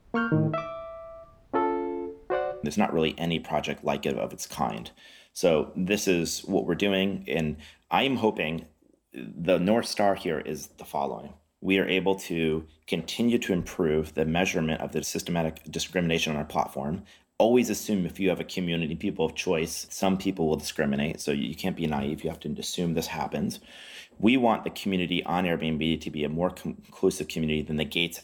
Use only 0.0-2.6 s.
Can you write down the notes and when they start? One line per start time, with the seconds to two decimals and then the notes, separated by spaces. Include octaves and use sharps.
0.14 A#3 C#6 F6 G6
0.32 A2 D#3
0.54 E5 D6
1.54 C#4 F4 A4
2.30 F#4 C5 D5 F#5